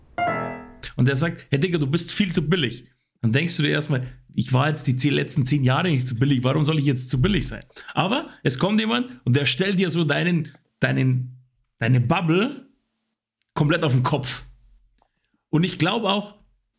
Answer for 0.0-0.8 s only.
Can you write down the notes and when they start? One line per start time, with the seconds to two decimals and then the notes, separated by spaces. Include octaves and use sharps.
0.18 F5
0.27 E1 E5